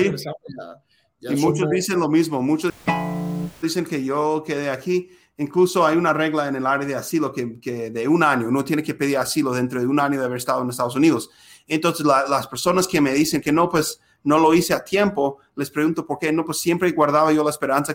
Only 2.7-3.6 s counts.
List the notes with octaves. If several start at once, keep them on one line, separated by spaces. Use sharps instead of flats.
D3 F3 E5 G5 G#5 B5